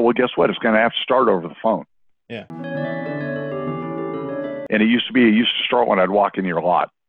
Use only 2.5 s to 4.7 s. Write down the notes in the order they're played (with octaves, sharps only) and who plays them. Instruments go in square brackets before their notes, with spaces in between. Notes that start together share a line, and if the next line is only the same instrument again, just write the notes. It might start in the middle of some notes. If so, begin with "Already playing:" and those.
Already playing: [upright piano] E3 B3
[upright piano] C#4 [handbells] C#5
[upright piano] E3 [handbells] D5
[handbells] E5
[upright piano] C#4
[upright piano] D3 [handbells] D5
[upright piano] E2 [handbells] C#5
[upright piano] E2 [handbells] A4
[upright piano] E2 [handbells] G4
[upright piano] E3 [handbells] G4
[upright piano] C#4 [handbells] E4
[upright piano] A3 [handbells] G4
[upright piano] C#3 [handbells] A4
[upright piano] D4 [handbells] C#5
[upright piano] A3 [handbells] E5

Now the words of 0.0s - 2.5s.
Well, guess what? It's going to have to start over the phone. Yeah.